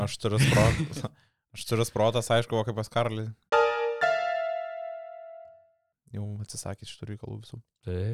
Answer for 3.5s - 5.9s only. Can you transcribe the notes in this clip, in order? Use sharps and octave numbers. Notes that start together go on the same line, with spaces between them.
A#4 D5 G#5 A5 D#6 F6
E5 F5 F6 A6